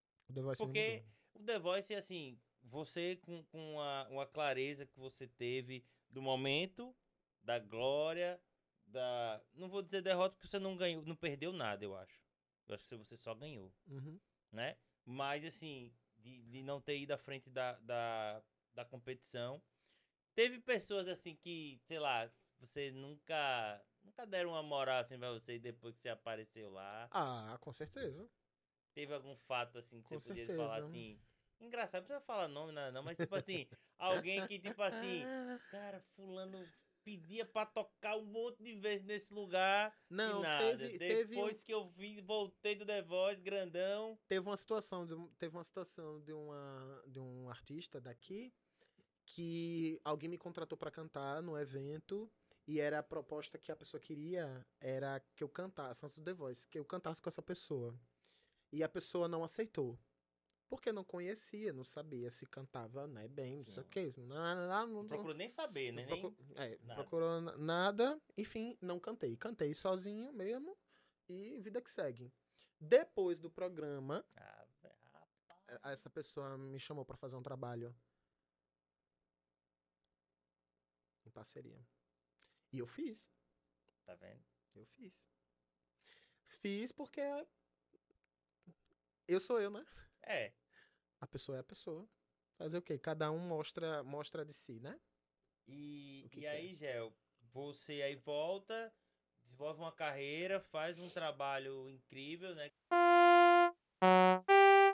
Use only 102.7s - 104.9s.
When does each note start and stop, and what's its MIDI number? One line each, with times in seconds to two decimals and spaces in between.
102.92 103.65 65
104.02 104.34 54
104.49 104.88 67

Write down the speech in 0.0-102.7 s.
O The Voice Porque me mudou. o The Voice, assim, você com, com a, uma clareza que você teve do momento, da glória, da. Não vou dizer derrota, porque você não ganhou, não perdeu nada, eu acho. Eu acho que você só ganhou, Uhum. né? Mas, assim, de, de não ter ido à frente da, da, da competição. Teve pessoas, assim, que, sei lá, você nunca. Nunca deram uma moral assim pra você depois que você apareceu lá. Ah, com certeza. Teve algum fato assim que Com você podia certeza. falar assim. Engraçado, não precisa falar nome, nada, não, mas tipo assim, alguém que, tipo assim, cara, fulano pedia pra tocar um monte de vezes nesse lugar Não, teve, Depois que eu vi, voltei do The Voice, grandão. teve uma situação, de, um- teve uma situação de, uma, de um artista daqui que alguém me contratou pra cantar no evento e era a proposta que a pessoa queria era que eu cantasse antes do The Voice, que eu cantasse com essa pessoa. E a pessoa não aceitou. Porque não conhecia, não sabia se cantava né, bem, não sei o que. Não, não, não, Não não, procurou nem saber, né? não Nem... procu- é, nada. procurou na- nada, enfim, não cantei. Cantei sozinho mesmo e vida que segue. Depois do programa, Ah, a- essa pessoa me chamou pra fazer um trabalho em parceria. E eu fiz, Tá vendo? eu fiz. Fiz porque eu sou eu, né? É. A pessoa é a pessoa. Fazer o quê? Cada um mostra mostra de si, né? E, e que é? aí, Gel, você aí volta, desenvolve uma carreira, faz um trabalho incrível, né?